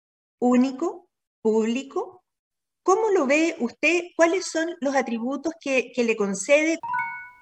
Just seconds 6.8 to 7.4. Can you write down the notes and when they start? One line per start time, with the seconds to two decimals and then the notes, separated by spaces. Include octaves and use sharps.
6.83 A#5
6.88 B5
6.94 F#6
6.99 C#7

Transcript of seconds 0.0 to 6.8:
único, público. ¿Cómo lo ve usted? ¿Cuáles son los atributos que, que le concede?